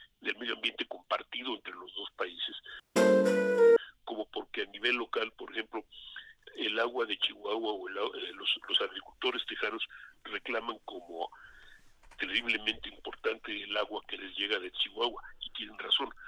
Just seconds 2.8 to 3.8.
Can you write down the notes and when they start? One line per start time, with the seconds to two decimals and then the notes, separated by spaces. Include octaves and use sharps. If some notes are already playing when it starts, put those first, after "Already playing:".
2.96 G3 A#3 C#4 E4 A4 C5
3.25 B4
3.55 B4
3.58 A#4